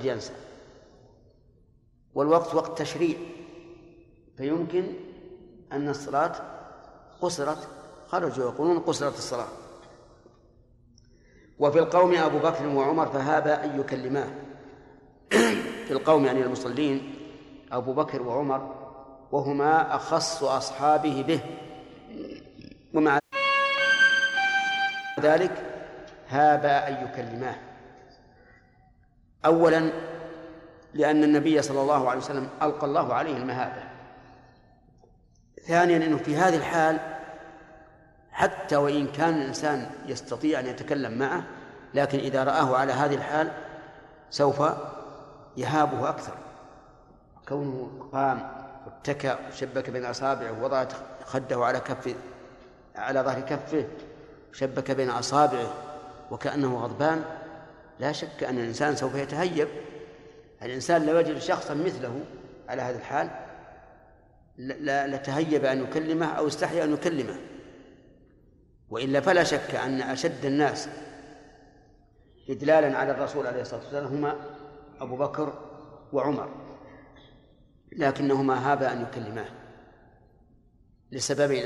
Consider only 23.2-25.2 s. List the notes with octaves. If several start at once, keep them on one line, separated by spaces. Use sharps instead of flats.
C#5
G6
G5